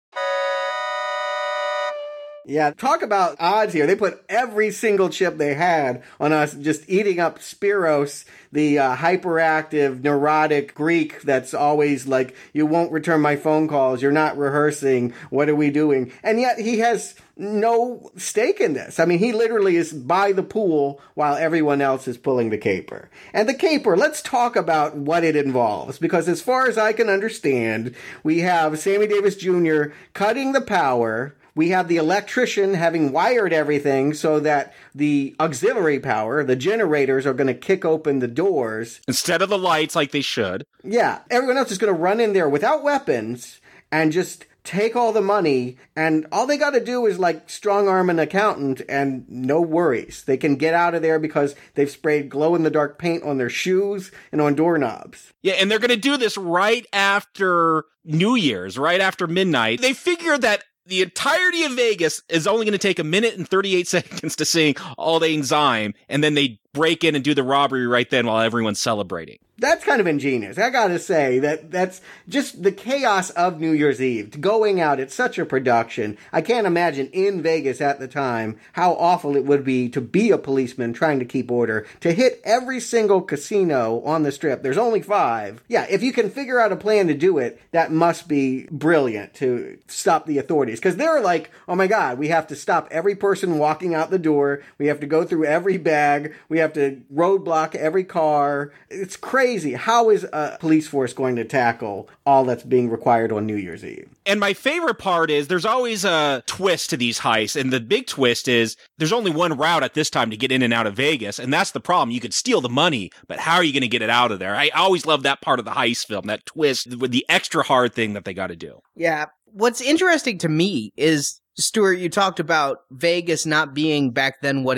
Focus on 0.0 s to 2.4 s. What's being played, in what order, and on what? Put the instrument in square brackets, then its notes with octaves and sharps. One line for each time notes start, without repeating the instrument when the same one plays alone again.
[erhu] C#5 [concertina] D#5 F#5 B5
[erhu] D5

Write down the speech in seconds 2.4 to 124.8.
Yeah, talk about odds here. They put every single chip they had on us just eating up Spiros, the uh, hyperactive, neurotic Greek that's always like, you won't return my phone calls. You're not rehearsing. What are we doing? And yet he has no stake in this. I mean, he literally is by the pool while everyone else is pulling the caper. And the caper, let's talk about what it involves because as far as I can understand, we have Sammy Davis Jr. cutting the power. We have the electrician having wired everything so that the auxiliary power, the generators are going to kick open the doors. Instead of the lights like they should. Yeah. Everyone else is going to run in there without weapons and just take all the money and all they got to do is like strong arm an accountant and no worries. They can get out of there because they've sprayed glow in the dark paint on their shoes and on doorknobs. Yeah, and they're going to do this right after New Year's, right after midnight. They figure that the entirety of Vegas is only going to take a minute and 38 seconds to sing Auld Lang Syne, and then they break in and do the robbery right then while everyone's celebrating. That's kind of ingenious. I gotta say that that's just the chaos of New Year's Eve. Going out at such a production. I can't imagine in Vegas at the time how awful it would be to be a policeman trying to keep order, to hit every single casino on the strip. There's only five. Yeah, if you can figure out a plan to do it, that must be brilliant to stop the authorities. Cause they're like, oh my god, we have to stop every person walking out the door. We have to go through every bag. We have to roadblock every car. It's crazy. How is a police force going to tackle all that's being required on New Year's Eve? And my favorite part is there's always a twist to these heists. And the big twist is there's only one route at this time to get in and out of Vegas. And that's the problem. You could steal the money, but how are you going to get it out of there? I always love that part of the heist film, that twist with the extra hard thing that they got to do. Yeah. What's interesting to me is Stuart, you talked about Vegas not being back then what